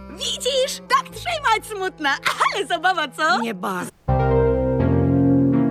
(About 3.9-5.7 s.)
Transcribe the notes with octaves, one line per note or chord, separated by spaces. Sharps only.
C2 C3 G3 C4 C5
A#4
C5
F2 C3 F3 A#3 C#4
E3 A#3 C#4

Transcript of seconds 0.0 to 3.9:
Widzisz? Tak trzymać smutna. Ale zabawa, co? Nie bardzo.